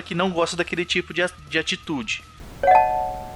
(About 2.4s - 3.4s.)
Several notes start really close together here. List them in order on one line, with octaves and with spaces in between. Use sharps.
C#5 F#5 D#5 A5